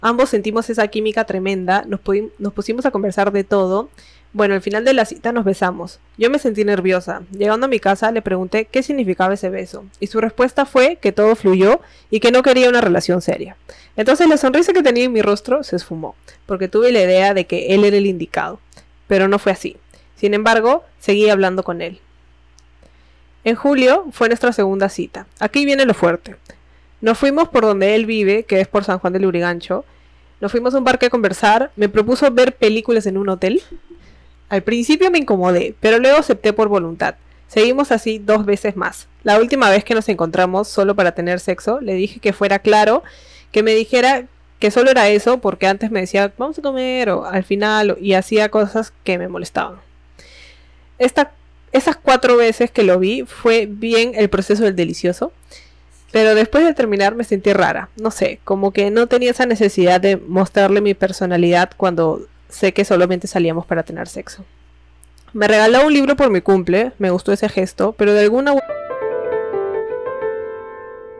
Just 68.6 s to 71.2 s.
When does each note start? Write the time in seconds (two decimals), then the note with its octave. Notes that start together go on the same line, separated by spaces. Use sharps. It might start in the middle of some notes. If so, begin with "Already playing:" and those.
Already playing: E5
68.69 D5
68.90 C5
69.01 A4
69.11 B4
69.24 B4
69.32 A4
69.53 G4
69.74 A4
69.90 B4
70.06 C5
70.21 A4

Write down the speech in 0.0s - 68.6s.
Ambos sentimos esa química tremenda, nos, nos pusimos a conversar de todo. Bueno, al final de la cita nos besamos. Yo me sentí nerviosa. Llegando a mi casa le pregunté qué significaba ese beso. Y su respuesta fue que todo fluyó y que no quería una relación seria. Entonces la sonrisa que tenía en mi rostro se esfumó, porque tuve la idea de que él era el indicado. Pero no fue así. Sin embargo, seguí hablando con él. En julio fue nuestra segunda cita. Aquí viene lo fuerte. Nos fuimos por donde él vive, que es por San Juan del Lurigancho. Nos fuimos a un parque a conversar. Me propuso ver películas en un hotel. Al principio me incomodé, pero luego acepté por voluntad. Seguimos así dos veces más. La última vez que nos encontramos solo para tener sexo, le dije que fuera claro, que me dijera que solo era eso, porque antes me decía, vamos a comer, o al final, y hacía cosas que me molestaban. Esta, esas cuatro veces que lo vi fue bien el proceso del delicioso. Pero después de terminar me sentí rara, no sé, como que no tenía esa necesidad de mostrarle mi personalidad cuando sé que solamente salíamos para tener sexo. Me regaló un libro por mi cumple, me gustó ese gesto, pero de alguna u